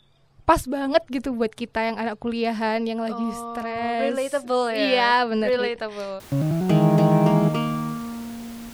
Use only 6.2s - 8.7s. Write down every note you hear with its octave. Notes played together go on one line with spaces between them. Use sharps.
C#3
D#3
E3
F#3
D#3 E3 G#3
D#3
A#3
A#3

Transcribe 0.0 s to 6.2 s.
pas banget gitu buat kita yang anak kuliahan yang lagi Oh, stres. Relatable ya. Iya bener. Relatable.